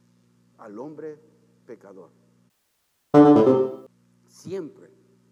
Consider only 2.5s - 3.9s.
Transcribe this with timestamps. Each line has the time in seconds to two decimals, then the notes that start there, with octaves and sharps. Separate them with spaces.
3.14 D3
3.24 D3
3.36 A2
3.46 C3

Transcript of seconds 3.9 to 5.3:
Siempre,